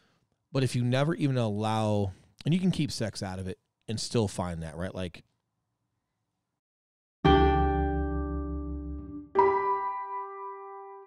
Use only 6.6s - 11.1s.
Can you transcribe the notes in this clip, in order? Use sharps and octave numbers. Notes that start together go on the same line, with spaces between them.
C#2 E3 D4 G4
G4 B5